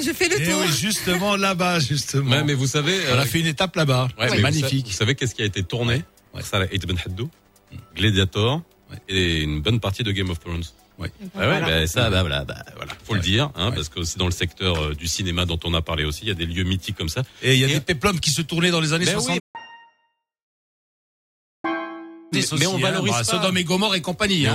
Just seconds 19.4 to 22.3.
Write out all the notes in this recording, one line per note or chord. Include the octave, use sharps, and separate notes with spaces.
A#5
E4 G5 G#5 C6 C#6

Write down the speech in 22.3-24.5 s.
mais- aussi. mais on hein. valorise Bah, pas. Sodome et Gomorre et compagnie. Mais hein.